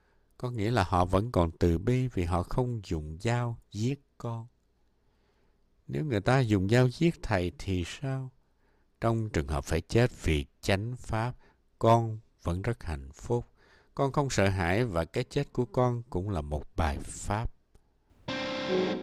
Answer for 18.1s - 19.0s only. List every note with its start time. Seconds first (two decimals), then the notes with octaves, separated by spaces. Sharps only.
18.28 C4 D4
18.67 D2 G#2 F#3